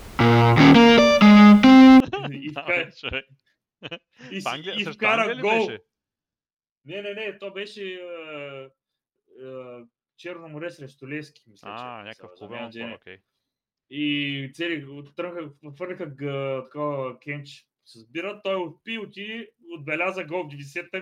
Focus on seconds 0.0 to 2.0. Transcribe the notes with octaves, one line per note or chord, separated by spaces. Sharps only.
A#2
D#2 C#4
A#3
D5
G#3
C4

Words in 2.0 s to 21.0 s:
И, и, вкара, и, и вкара гол. Не, не, не, то беше е, е, Черно море срещу Лески, мисля, че. А, е някакъв клубен отбор, окей. И цели тръгнаха, г- такова кенч с бира, той отпи, отиде, отбеляза гол в 90-та